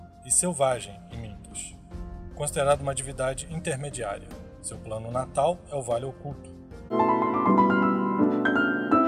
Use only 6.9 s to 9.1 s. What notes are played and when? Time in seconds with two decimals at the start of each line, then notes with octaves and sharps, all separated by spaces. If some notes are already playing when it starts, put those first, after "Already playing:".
Already playing: B2 A3 E4 C6
6.99 A5
7.09 B5
7.22 C6
7.34 D6
7.46 B2 G3 B3 E4 C6
7.58 B5
7.70 F6
7.82 E6
8.18 B2 A3 D4
8.45 G6
8.56 F6
8.91 C4 E4 E6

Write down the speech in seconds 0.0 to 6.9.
e selvagem em. Considerado uma divindade intermediária, seu plano natal é o Vale Oculto.